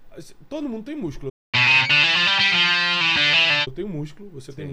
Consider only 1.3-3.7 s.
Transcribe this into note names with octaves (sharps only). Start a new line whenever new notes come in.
B2
C3
D3
E3
F3
G3
G3
F3
E3
D3
E3
D3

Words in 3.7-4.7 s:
Eu tenho músculo, você tem Sim.